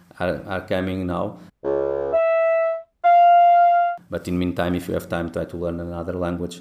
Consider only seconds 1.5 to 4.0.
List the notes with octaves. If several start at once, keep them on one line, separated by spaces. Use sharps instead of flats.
C#2
E5
F5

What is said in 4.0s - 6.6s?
But in the meantime, if you have time, try to learn another language.